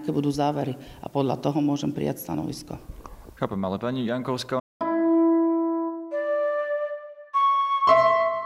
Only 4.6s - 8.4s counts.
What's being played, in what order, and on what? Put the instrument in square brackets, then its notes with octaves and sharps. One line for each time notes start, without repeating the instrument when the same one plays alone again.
[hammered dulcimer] E4
[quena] D5
C#6
[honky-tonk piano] E5 C6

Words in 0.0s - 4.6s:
aké budú závery. A podľa toho môžem prijať stanovisko. Chápem, ale pani Jankovská,